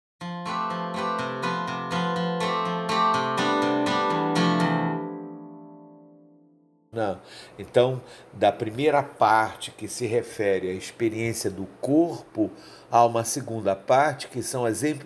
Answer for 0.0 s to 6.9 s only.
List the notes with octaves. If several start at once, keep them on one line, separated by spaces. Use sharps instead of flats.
F3
A3 C4 G4 B4
F3
A3 C4 G4 B4
C3
F3 B3 F4 B4
C3
F3 B3 F4 B4
F3
A3 C4 G4
F3
A3 C4 G4
C3
G3 B3 D4
C3
G3 B3 D4
E2
C3 F3 A3 E4
E2